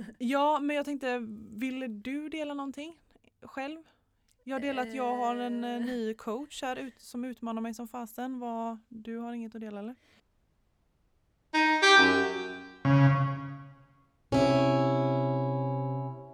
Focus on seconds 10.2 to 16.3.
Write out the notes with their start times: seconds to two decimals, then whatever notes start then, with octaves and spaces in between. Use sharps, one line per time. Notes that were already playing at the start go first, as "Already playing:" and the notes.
11.54 D#4
11.82 G4
11.97 F#2
12.85 C#3
14.32 C3 C#4 E4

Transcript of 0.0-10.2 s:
Ja, men jag tänkte, vill du dela någonting själv? Jag delar att jag har en eh, Eh. ny coach här ut, som utmanar mig som fasen. Vad, du har inget att dela eller?